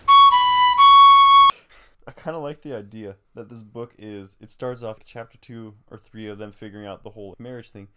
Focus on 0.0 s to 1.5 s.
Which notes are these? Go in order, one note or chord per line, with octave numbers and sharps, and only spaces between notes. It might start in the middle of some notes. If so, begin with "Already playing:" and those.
C#6
B5
C#6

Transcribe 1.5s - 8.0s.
I kind of like the idea that this book is. It starts off chapter two or three of them figuring out the whole marriage thing.